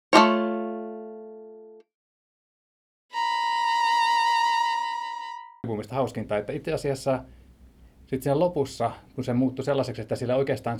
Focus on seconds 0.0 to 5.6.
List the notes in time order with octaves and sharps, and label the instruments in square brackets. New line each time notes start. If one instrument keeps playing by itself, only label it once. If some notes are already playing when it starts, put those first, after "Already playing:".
[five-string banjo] A3 A#3 F4 C#5
[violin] A#5 B5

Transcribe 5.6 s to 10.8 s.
mun mielestä hauskinta, että itse asiassa sitten siellä lopussa, kun se muuttui sellaiseksi, että sillä oikeastaan